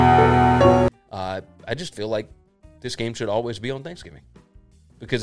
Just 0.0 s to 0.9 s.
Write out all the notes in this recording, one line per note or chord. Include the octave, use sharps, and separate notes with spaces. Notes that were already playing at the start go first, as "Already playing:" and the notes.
Already playing: E2 B2 G#4
A4
E2 B2 C#5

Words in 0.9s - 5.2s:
Uh, I just feel like this game should always be on Thanksgiving because